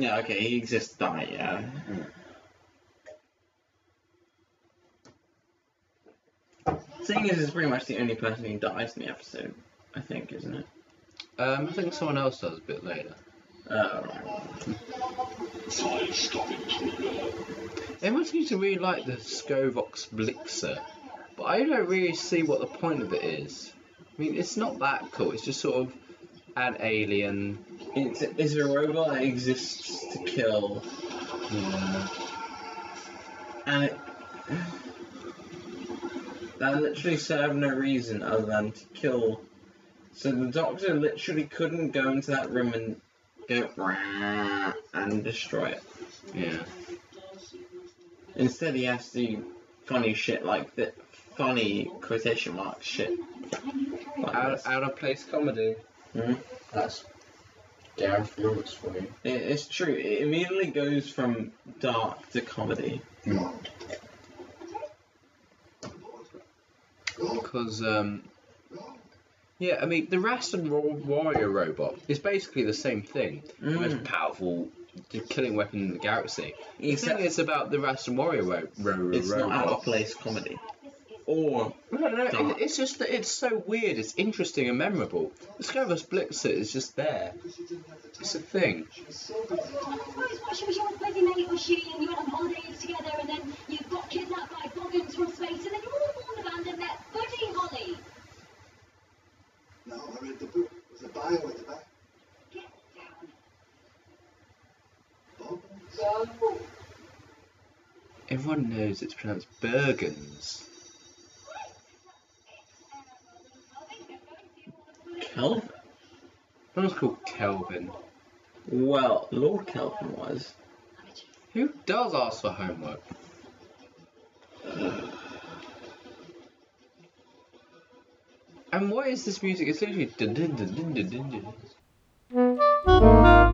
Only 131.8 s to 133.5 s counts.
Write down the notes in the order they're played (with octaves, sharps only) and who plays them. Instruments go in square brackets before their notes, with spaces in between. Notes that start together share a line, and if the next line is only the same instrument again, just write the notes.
[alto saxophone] B3
D5
[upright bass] G1 E2 [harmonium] G#2 [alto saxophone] F#4
[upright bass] G#1 [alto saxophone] A3 [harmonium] A#3 D#4
[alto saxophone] F4